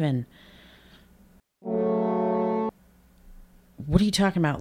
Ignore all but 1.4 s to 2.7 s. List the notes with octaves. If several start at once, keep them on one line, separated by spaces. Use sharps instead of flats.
C#3 F#3 A3